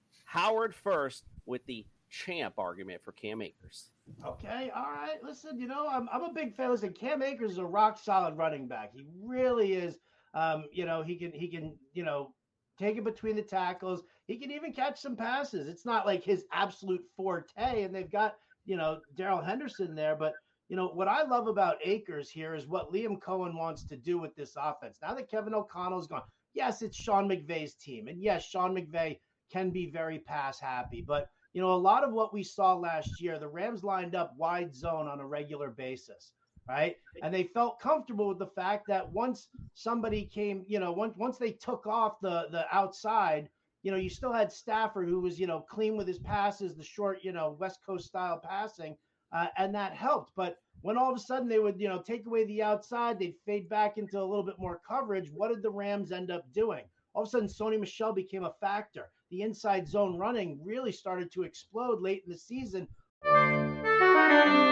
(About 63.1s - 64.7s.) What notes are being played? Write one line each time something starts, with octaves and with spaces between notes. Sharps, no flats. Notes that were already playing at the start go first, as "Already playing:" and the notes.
D2 D3 A3 D4 D5
C5
A4
F#4
D#4
D4
C3 G3 C4 D4